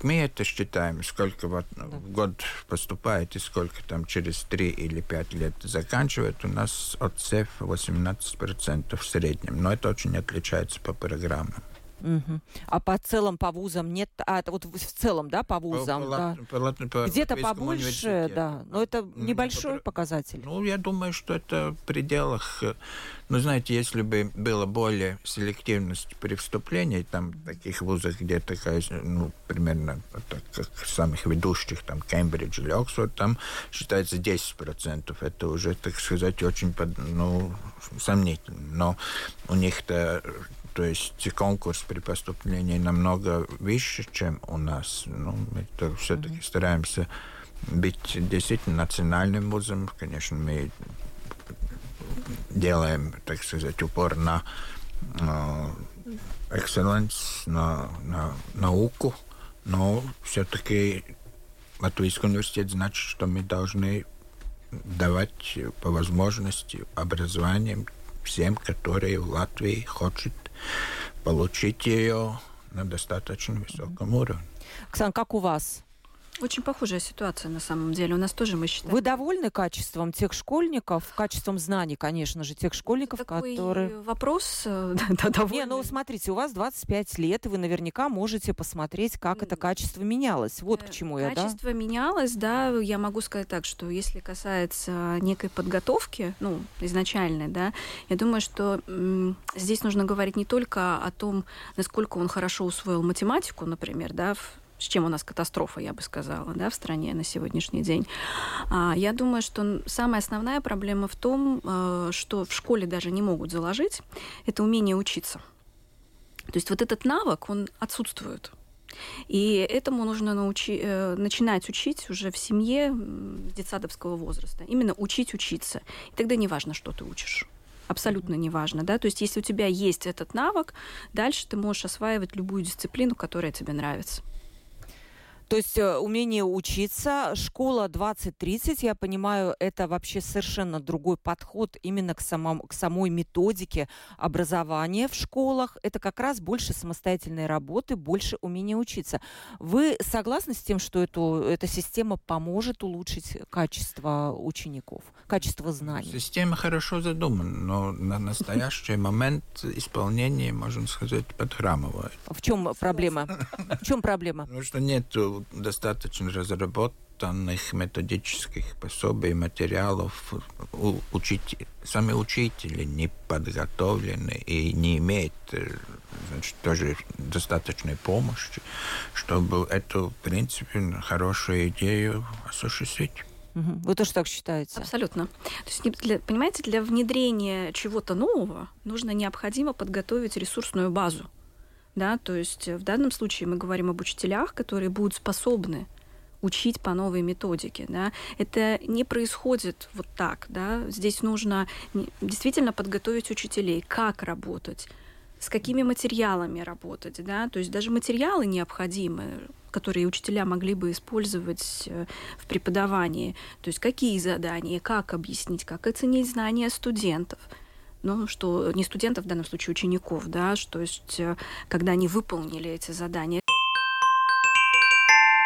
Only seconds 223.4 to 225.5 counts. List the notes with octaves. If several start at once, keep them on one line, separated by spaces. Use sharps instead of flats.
C6 E7 G7
G6
C6
G6
E7
C6 D7 F7
D7 F7
G6
D7 F7
A5 A6 C7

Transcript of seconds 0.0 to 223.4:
мы это считаем, сколько вот в год поступает и сколько там через 3 или 5 лет заканчивает, у нас отсев 18% в среднем. Но это очень отличается по программам. Угу. А по целом по вузам нет, а вот в целом, да, по вузам, по, да. По, по, по где-то побольше, да, но это небольшой по, показатель. Ну, я думаю, что это в пределах, ну, знаете, если бы было более селективность при вступлении, там таких вузах, где такая, ну, примерно так, как самых ведущих, там, Кембридж или Оксфорд, там считается 10%, это уже, так сказать, очень, ну, сомнительно, но у них-то то есть конкурс при поступлении намного выше, чем у нас. Ну, мы все-таки mm-hmm. стараемся быть действительно национальным вузом. Конечно, мы делаем, так сказать, упор на экселленс, на, на науку, но все-таки Латвийский университет значит, что мы должны давать по возможности образование всем, которые в Латвии хотят получить ее на достаточно высоком уровне. Оксана, как у вас? Очень похожая ситуация на самом деле. У нас тоже мы считаем. Вы довольны качеством тех школьников, качеством знаний, конечно же, тех школьников, Такой которые... вопрос, э, да, довольны. Не, ну смотрите, у вас 25 лет, и вы наверняка можете посмотреть, как это качество менялось. Вот к чему я, да? Качество менялось, да. Я могу сказать так, что если касается некой подготовки, ну, изначальной, да, я думаю, что здесь нужно говорить не только о том, насколько он хорошо усвоил математику, например, да, с чем у нас катастрофа, я бы сказала, да, в стране на сегодняшний день. А, я думаю, что самая основная проблема в том, э, что в школе даже не могут заложить, это умение учиться. То есть вот этот навык, он отсутствует. И этому нужно научи, э, начинать учить уже в семье детсадовского возраста. Именно учить учиться. И тогда не важно, что ты учишь абсолютно неважно, да, то есть если у тебя есть этот навык, дальше ты можешь осваивать любую дисциплину, которая тебе нравится. То есть э, умение учиться, школа 2030, я понимаю, это вообще совершенно другой подход именно к, самому, к самой методике образования в школах. Это как раз больше самостоятельной работы, больше умения учиться. Вы согласны с тем, что эту, эта система поможет улучшить качество учеников, качество знаний? Система хорошо задумана, но на настоящий момент исполнение, можно сказать, подхрамывает. В чем проблема? В чем проблема? Потому что нет достаточно разработанных методических пособий, материалов. Учить, сами учители не подготовлены и не имеют значит, тоже достаточной помощи, чтобы эту, в принципе, хорошую идею осуществить. Вы тоже так считаете? Абсолютно. То есть, для, понимаете, для внедрения чего-то нового нужно необходимо подготовить ресурсную базу. Да, то есть в данном случае мы говорим об учителях, которые будут способны учить по новой методике. Да. Это не происходит вот так. Да. Здесь нужно действительно подготовить учителей, как работать, с какими материалами работать. Да. То есть даже материалы необходимы, которые учителя могли бы использовать э, в преподавании. То есть какие задания, как объяснить, как оценить знания студентов– ну, что не студентов, в данном случае учеников, да, что есть, э, когда они выполнили эти задания.